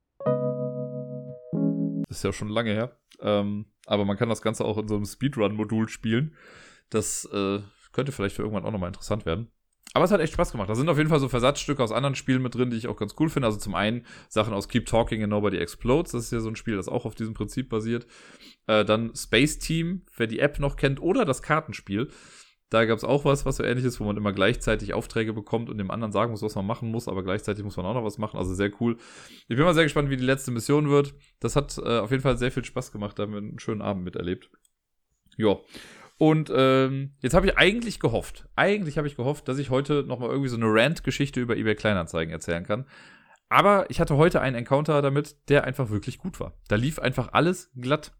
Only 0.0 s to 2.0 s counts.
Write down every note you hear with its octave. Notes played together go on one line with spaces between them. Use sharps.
C#5
C#3 G#3 B3 B4 D#5
E3 G#3 C#4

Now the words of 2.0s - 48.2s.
Ist ja schon lange her. Ähm, aber man kann das Ganze auch in so einem Speedrun-Modul spielen. Das äh, könnte vielleicht für irgendwann auch nochmal interessant werden. Aber es hat echt Spaß gemacht. Da sind auf jeden Fall so Versatzstücke aus anderen Spielen mit drin, die ich auch ganz cool finde. Also zum einen Sachen aus Keep Talking and Nobody Explodes. Das ist ja so ein Spiel, das auch auf diesem Prinzip basiert. Äh, dann Space Team, wer die App noch kennt, oder das Kartenspiel. Da gab es auch was, was so ähnlich ist, wo man immer gleichzeitig Aufträge bekommt und dem anderen sagen muss, was man machen muss, aber gleichzeitig muss man auch noch was machen. Also sehr cool. Ich bin mal sehr gespannt, wie die letzte Mission wird. Das hat äh, auf jeden Fall sehr viel Spaß gemacht. Da haben wir einen schönen Abend miterlebt. Ja. Und ähm, jetzt habe ich eigentlich gehofft, eigentlich habe ich gehofft, dass ich heute nochmal irgendwie so eine Rant-Geschichte über eBay Kleinanzeigen erzählen kann. Aber ich hatte heute einen Encounter damit, der einfach wirklich gut war. Da lief einfach alles glatt.